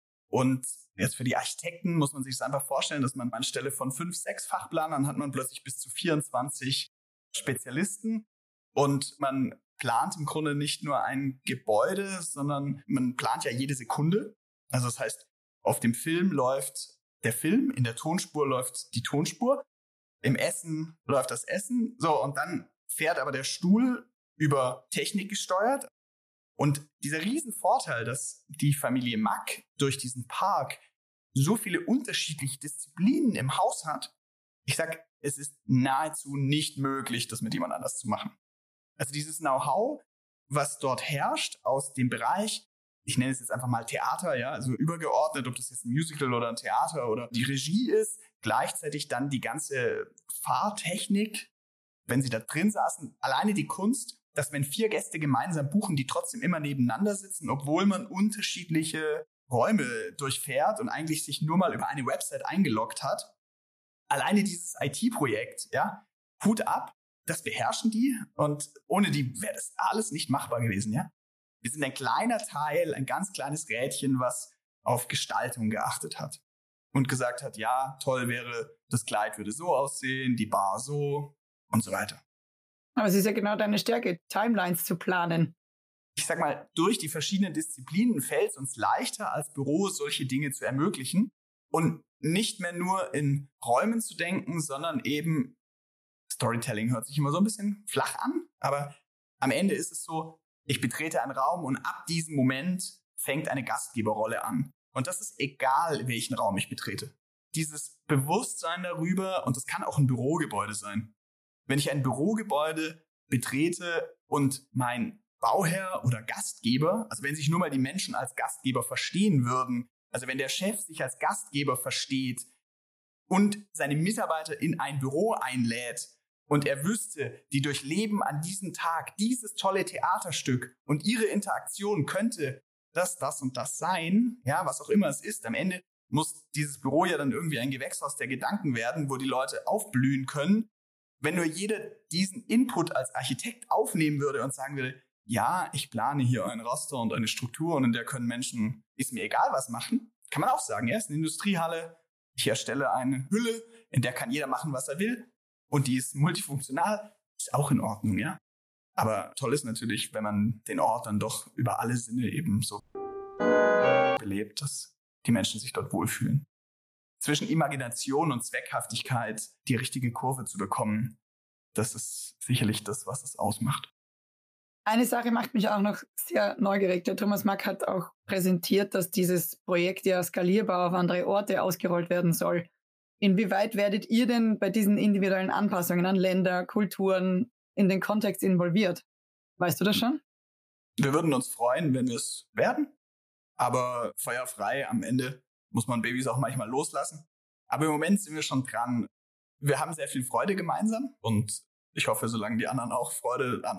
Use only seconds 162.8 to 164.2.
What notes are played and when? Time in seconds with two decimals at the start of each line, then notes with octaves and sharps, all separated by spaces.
162.95 G4
163.40 F#3 G#3 A#3 D4 B4
163.80 C3 G4 A#4 C5 C#5